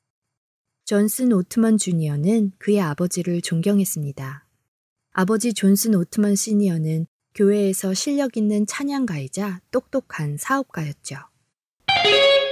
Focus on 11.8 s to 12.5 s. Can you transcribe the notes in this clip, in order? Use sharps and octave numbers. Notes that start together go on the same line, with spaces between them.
G5
F5
G#4
C#5